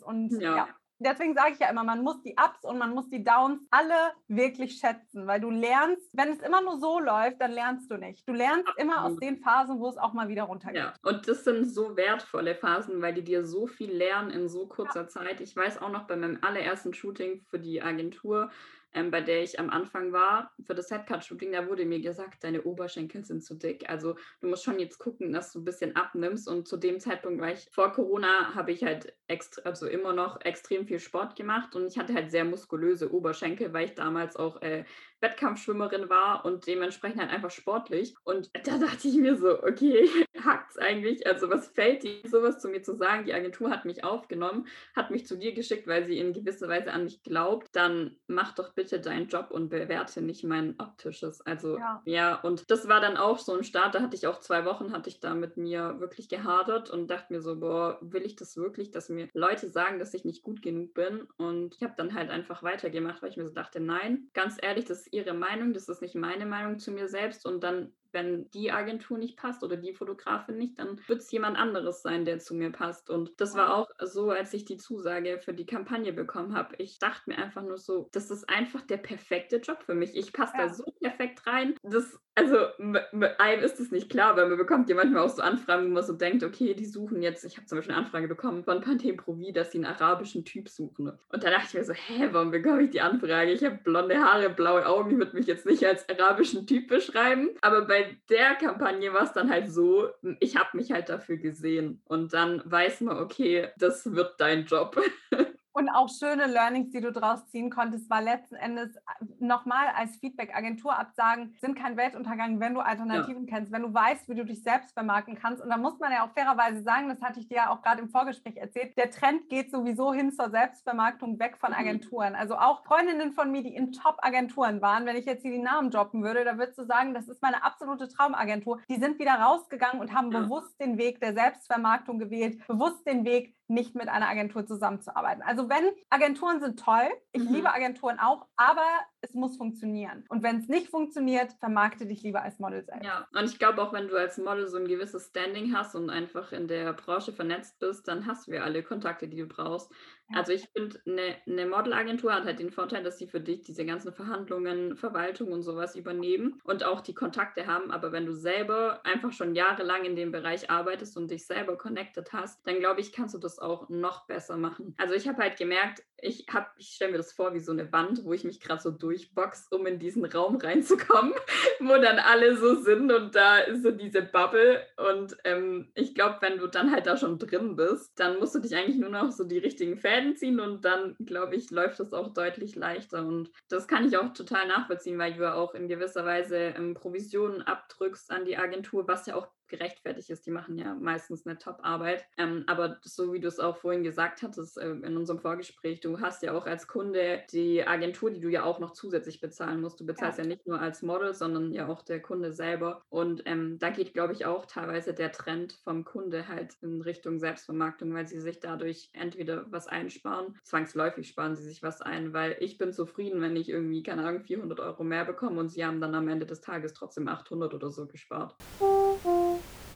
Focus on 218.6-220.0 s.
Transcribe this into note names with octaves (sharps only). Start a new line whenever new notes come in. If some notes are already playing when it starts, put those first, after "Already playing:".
G4
F4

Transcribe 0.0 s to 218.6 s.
Und ja, ja deswegen sage ich ja immer, man muss die Ups und man muss die Downs alle wirklich schätzen, weil du lernst, wenn es immer nur so läuft, dann lernst du nicht. Du lernst immer aus den Phasen, wo es auch mal wieder runtergeht. Ja, und das sind so wertvolle Phasen, weil die dir so viel lernen in so kurzer ja. Zeit. Ich weiß auch noch bei meinem allerersten Shooting für die Agentur, ähm, bei der ich am Anfang war, für das Headcut-Shooting, da wurde mir gesagt, deine Oberschenkel sind zu dick. Also du musst schon jetzt gucken, dass du ein bisschen abnimmst. Und zu dem Zeitpunkt war ich, vor Corona habe ich halt also immer noch extrem viel Sport gemacht und ich hatte halt sehr muskulöse Oberschenkel, weil ich damals auch äh, Wettkampfschwimmerin war und dementsprechend halt einfach sportlich. Und da dachte ich mir so, okay, hackt's eigentlich? Also was fällt dir sowas zu mir zu sagen? Die Agentur hat mich aufgenommen, hat mich zu dir geschickt, weil sie in gewisser Weise an mich glaubt. Dann mach doch bitte deinen Job und bewerte nicht mein optisches. Also ja. ja, und das war dann auch so ein Start. Da hatte ich auch zwei Wochen, hatte ich da mit mir wirklich gehadert und dachte mir so, boah, will ich das wirklich, dass mir Leute sagen, dass ich nicht gut genug bin? Und ich habe dann halt einfach weitergemacht, weil ich mir so dachte, nein, ganz ehrlich, das ihre Meinung, das ist nicht meine Meinung zu mir selbst und dann wenn die Agentur nicht passt oder die Fotografin nicht, dann wird es jemand anderes sein, der zu mir passt. Und das war auch so, als ich die Zusage für die Kampagne bekommen habe. Ich dachte mir einfach nur so, das ist einfach der perfekte Job für mich. Ich passe ja. da so perfekt rein. Das, also einem ist es nicht klar, weil man bekommt ja manchmal auch so Anfragen, wo man so denkt, okay, die suchen jetzt, ich habe zum Beispiel eine Anfrage bekommen von Pantene Provi, dass sie einen arabischen Typ suchen. Und da dachte ich mir so, hä, warum bekomme ich die Anfrage? Ich habe blonde Haare, blaue Augen, ich würde mich jetzt nicht als arabischen Typ beschreiben. Aber bei bei der Kampagne war es dann halt so, ich habe mich halt dafür gesehen und dann weiß man, okay, das wird dein Job. Und auch schöne Learnings, die du daraus ziehen konntest, war letzten Endes äh, nochmal als Feedback Agenturabsagen sind kein Weltuntergang, wenn du Alternativen ja. kennst, wenn du weißt, wie du dich selbst vermarkten kannst. Und da muss man ja auch fairerweise sagen, das hatte ich dir ja auch gerade im Vorgespräch erzählt, der Trend geht sowieso hin zur Selbstvermarktung weg von mhm. Agenturen. Also auch Freundinnen von mir, die in Top-Agenturen waren, wenn ich jetzt hier die Namen droppen würde, da würdest du sagen, das ist meine absolute Traumagentur. Die sind wieder rausgegangen und haben ja. bewusst den Weg der Selbstvermarktung gewählt, bewusst den Weg, nicht mit einer Agentur zusammenzuarbeiten. Also wenn Agenturen sind toll, ich mhm. liebe Agenturen auch, aber es muss funktionieren. Und wenn es nicht funktioniert, vermarkte dich lieber als Model selbst. Ja, und ich glaube auch, wenn du als Model so ein gewisses Standing hast und einfach in der Branche vernetzt bist, dann hast du ja alle Kontakte, die du brauchst. Ja. Also ich finde, eine, eine Modelagentur hat halt den Vorteil, dass sie für dich diese ganzen Verhandlungen, Verwaltung und sowas übernehmen und auch die Kontakte haben. Aber wenn du selber einfach schon jahrelang in dem Bereich arbeitest und dich selber connected hast, dann glaube ich, kannst du das auch noch besser machen. Also ich habe halt gemerkt, ich habe, ich stelle mir das vor wie so eine Wand, wo ich mich gerade so durchbox, um in diesen Raum reinzukommen, wo dann alle so sind und da ist so diese Bubble. Und ähm, ich glaube, wenn du dann halt da schon drin bist, dann musst du dich eigentlich nur noch so die richtigen Fäden ziehen und dann, glaube ich, läuft das auch deutlich leichter. Und das kann ich auch total nachvollziehen, weil du ja auch in gewisser Weise ähm, Provisionen abdrückst an die Agentur, was ja auch gerechtfertigt ist. Die machen ja meistens eine Top-Arbeit. Ähm, aber so wie du es auch vorhin gesagt hattest äh, in unserem Vorgespräch, du hast ja auch als Kunde die Agentur, die du ja auch noch zusätzlich bezahlen musst. Du bezahlst ja, ja nicht nur als Model, sondern ja auch der Kunde selber. Und ähm, da geht, glaube ich, auch teilweise der Trend vom Kunde halt in Richtung Selbstvermarktung, weil sie sich dadurch entweder was einsparen, zwangsläufig sparen sie sich was ein, weil ich bin zufrieden, wenn ich irgendwie, keine Ahnung, 400 Euro mehr bekomme und sie haben dann am Ende des Tages trotzdem 800 oder so gespart.